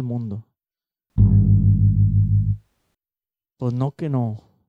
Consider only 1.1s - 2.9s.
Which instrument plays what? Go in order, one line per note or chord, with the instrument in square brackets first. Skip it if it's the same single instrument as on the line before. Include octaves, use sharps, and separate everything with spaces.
[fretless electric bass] G#1 G2